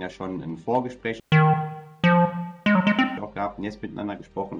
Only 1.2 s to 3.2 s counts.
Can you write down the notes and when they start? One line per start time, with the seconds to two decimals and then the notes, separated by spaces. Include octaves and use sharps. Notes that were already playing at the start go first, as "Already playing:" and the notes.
1.32 D#3
2.04 F3
2.66 G#3
2.75 F#3
2.87 G#3
2.99 C4